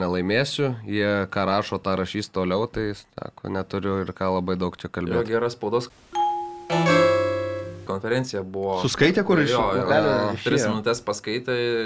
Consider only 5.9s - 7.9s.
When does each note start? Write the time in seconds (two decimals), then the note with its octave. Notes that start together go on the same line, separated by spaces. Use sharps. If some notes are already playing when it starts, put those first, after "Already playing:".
6.13 F4 G#5
6.70 E3 D4 F4
6.86 G2 D4 E4 C5 C#5